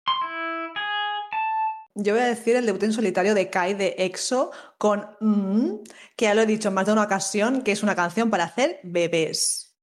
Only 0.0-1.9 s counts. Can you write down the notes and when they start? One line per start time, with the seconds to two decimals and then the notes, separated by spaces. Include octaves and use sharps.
0.08 C6
0.22 E4
0.76 G#4
1.33 A5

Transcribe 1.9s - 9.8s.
Yo voy a decir el debut en solitario de Kai de EXO con mm, que ya lo he dicho en más de una ocasión, que es una canción para hacer bebés.